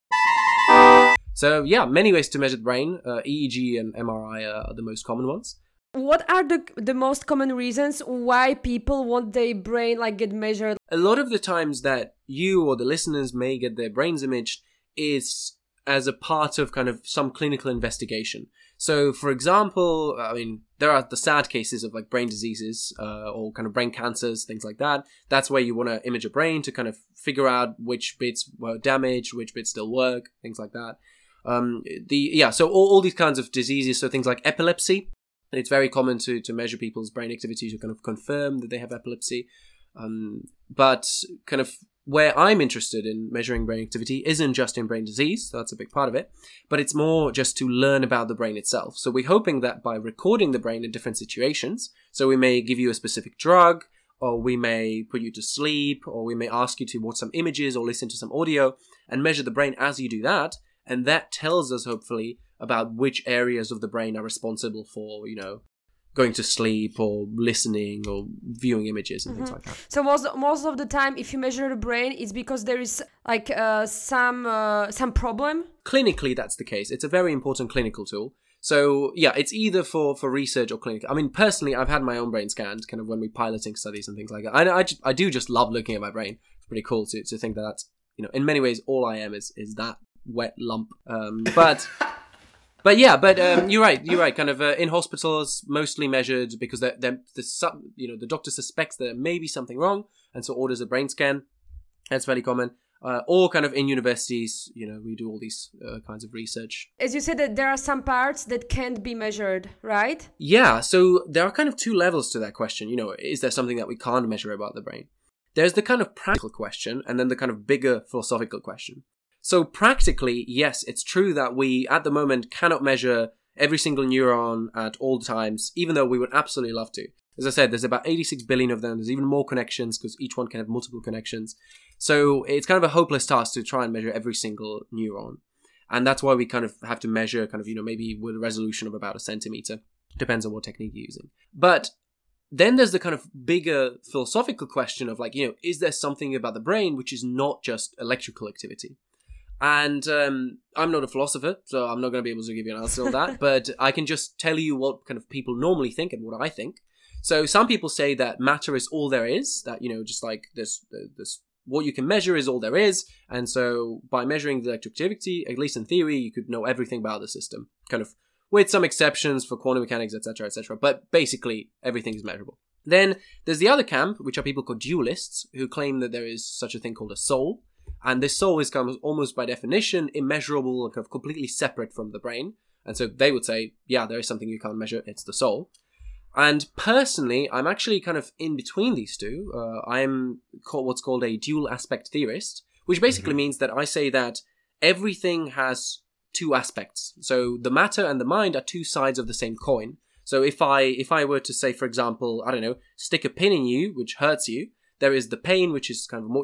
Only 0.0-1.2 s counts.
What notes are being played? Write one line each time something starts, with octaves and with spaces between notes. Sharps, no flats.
A5 B5
A#5 C6
A5 B5
A#5 C6
A5 B5
B3 D#4 G4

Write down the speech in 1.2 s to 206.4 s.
so yeah many ways to measure the brain uh, eeg and mri are the most common ones what are the the most common reasons why people want their brain like get measured a lot of the times that you or the listeners may get their brains imaged is as a part of kind of some clinical investigation so, for example, I mean, there are the sad cases of like brain diseases uh, or kind of brain cancers, things like that. That's where you want to image a brain to kind of figure out which bits were damaged, which bits still work, things like that. Um, the yeah, so all, all these kinds of diseases, so things like epilepsy. It's very common to to measure people's brain activity to kind of confirm that they have epilepsy. Um, but kind of where I'm interested in measuring brain activity isn't just in brain disease, so that's a big part of it, but it's more just to learn about the brain itself. So we're hoping that by recording the brain in different situations, so we may give you a specific drug, or we may put you to sleep, or we may ask you to watch some images or listen to some audio and measure the brain as you do that, and that tells us hopefully about which areas of the brain are responsible for, you know, going to sleep or listening or viewing images and mm-hmm. things like that. So most most of the time, if you measure the brain, it's because there is like uh, some uh, some problem. Clinically, that's the case. It's a very important clinical tool. So yeah, it's either for for research or clinical. I mean, personally, I've had my own brain scanned, kind of when we piloting studies and things like that. I I, just, I do just love looking at my brain. It's pretty cool to to think that that's you know in many ways all I am is is that wet lump. Um, but but yeah, but um, you're right. You're right. Kind of uh, in hospitals, mostly measured because they're, they're, the you know the doctor suspects that there may be something wrong, and so orders a brain scan. That's fairly common. Uh, or kind of in universities, you know, we do all these uh, kinds of research. As you said, that there are some parts that can't be measured, right? Yeah. So there are kind of two levels to that question. You know, is there something that we can't measure about the brain? There's the kind of practical question, and then the kind of bigger philosophical question. So practically, yes, it's true that we at the moment cannot measure every single neuron at all times, even though we would absolutely love to. As I said, there's about 86 billion of them. There's even more connections because each one can have multiple connections. So it's kind of a hopeless task to try and measure every single neuron. And that's why we kind of have to measure kind of, you know, maybe with a resolution of about a centimeter. Depends on what technique you're using. But then there's the kind of bigger philosophical question of like, you know, is there something about the brain which is not just electrical activity? And um, I'm not a philosopher, so I'm not going to be able to give you an answer on that. but I can just tell you what kind of people normally think and what I think. So some people say that matter is all there is. That you know, just like this, this what you can measure is all there is. And so by measuring the electricity, at least in theory, you could know everything about the system. Kind of with some exceptions for quantum mechanics, etc., etc. But basically, everything is measurable. Then there's the other camp, which are people called dualists, who claim that there is such a thing called a soul, and this soul is kind of almost by definition immeasurable and kind of completely separate from the brain. And so they would say, yeah, there is something you can't measure, it's the soul. And personally, I'm actually kind of in between these two. Uh, I'm called what's called a dual aspect theorist, which basically mm-hmm. means that I say that everything has two aspects. So the matter and the mind are two sides of the same coin. So if I if I were to say, for example, I don't know, stick a pin in you, which hurts you, there is the pain, which is kind of more